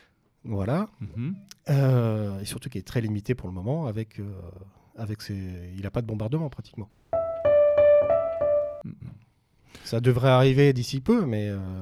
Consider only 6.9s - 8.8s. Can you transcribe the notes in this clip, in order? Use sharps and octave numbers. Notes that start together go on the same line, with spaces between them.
E5
D5
D5
D5
E5
D5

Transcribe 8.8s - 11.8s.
Mhm. Ça devrait arriver d'ici peu, mais euh,